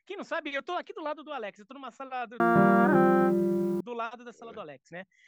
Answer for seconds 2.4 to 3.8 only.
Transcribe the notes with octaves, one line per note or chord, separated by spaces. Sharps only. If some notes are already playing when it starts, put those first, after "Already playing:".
Already playing: F3 A#3
G3
D#4
F3 C4